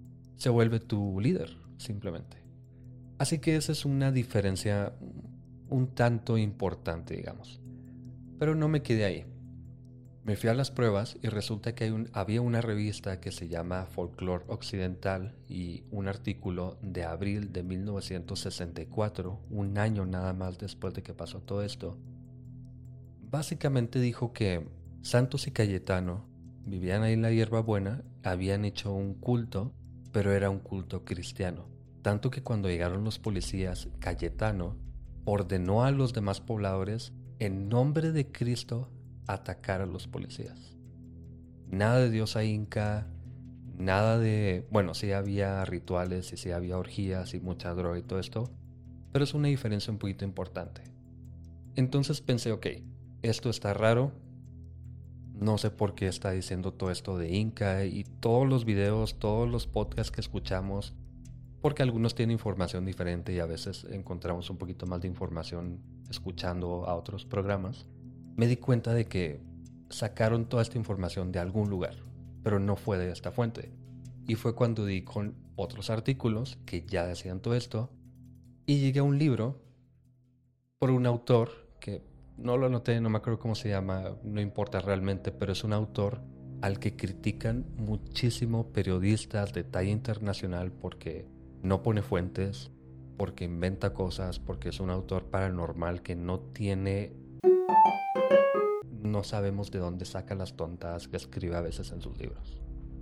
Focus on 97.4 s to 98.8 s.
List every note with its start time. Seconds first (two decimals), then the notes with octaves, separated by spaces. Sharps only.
97.43 F#4
97.69 A5
97.85 G5
98.15 C5
98.31 C#5
98.54 G#4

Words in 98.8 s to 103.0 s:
no sabemos de dónde saca las tontas que escribe a veces en sus libros.